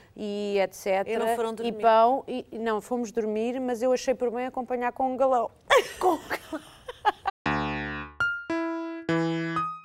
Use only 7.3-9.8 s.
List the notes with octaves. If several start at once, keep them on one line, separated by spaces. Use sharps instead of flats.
D2
F6
E4
E3
D#6